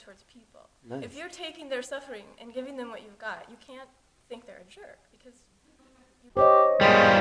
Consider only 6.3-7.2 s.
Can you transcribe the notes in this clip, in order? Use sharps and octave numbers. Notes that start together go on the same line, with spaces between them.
G4 C5 C#5 D#5
G3 G#3 F4 A#4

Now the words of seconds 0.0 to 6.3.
towards people. Nice. If you're taking their suffering and giving them what you've got, you can't think they're a jerk because you